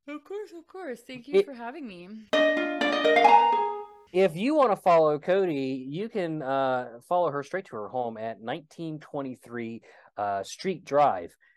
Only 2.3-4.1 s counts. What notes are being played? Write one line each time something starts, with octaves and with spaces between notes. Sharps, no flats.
D4 D#5
F4
D4 D5
D#5
A#4 D#5
F5
G#5
B4 A#5
G#4